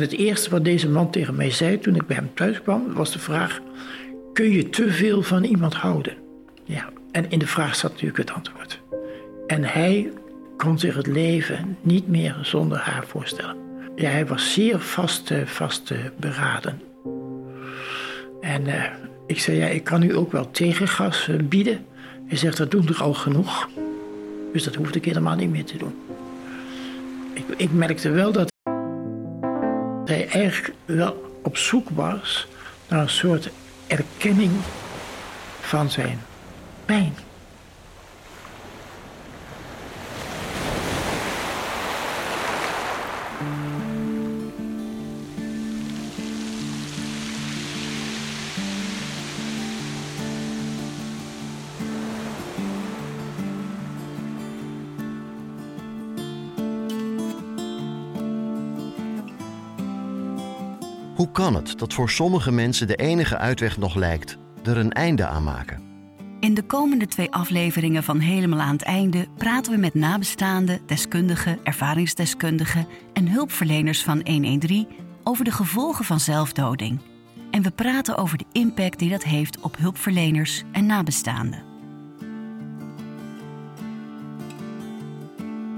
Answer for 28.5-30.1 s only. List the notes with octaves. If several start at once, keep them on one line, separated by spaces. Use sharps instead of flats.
A2 C4 E4
E3
A2
E3
A#2 C4 E4
D4
A3 C4
A#2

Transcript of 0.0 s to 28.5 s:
het eerste wat deze man tegen mij zei toen ik bij hem thuis kwam, was de vraag: kun je te veel van iemand houden? Ja, en in de vraag zat natuurlijk het antwoord. En hij kon zich het leven niet meer zonder haar voorstellen. Ja, hij was zeer vast, vast beraden. En uh, ik zei, ja, ik kan u ook wel tegengas uh, bieden. Hij zegt, dat doen er al genoeg. Dus dat hoefde ik helemaal niet meer te doen. Ik, ik merkte wel dat